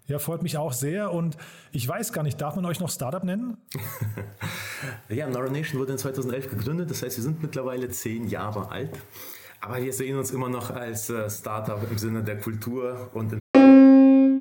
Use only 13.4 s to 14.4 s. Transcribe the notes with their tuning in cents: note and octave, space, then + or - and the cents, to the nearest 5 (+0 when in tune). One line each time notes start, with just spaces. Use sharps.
C4 +40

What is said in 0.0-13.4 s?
Ja, freut mich auch sehr. Und ich weiß gar nicht, darf man euch noch Startup nennen? ja, Neuronation wurde in 2011 gegründet. Das heißt, wir sind mittlerweile zehn Jahre alt. Aber wir sehen uns immer noch als äh, Startup im Sinne der Kultur und im